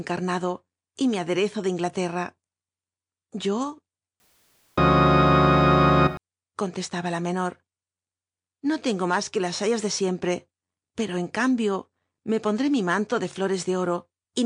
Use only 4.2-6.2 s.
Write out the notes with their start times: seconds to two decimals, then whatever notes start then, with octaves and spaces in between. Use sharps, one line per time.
4.78 D2 F3 C#4 F#4 D#5 D#6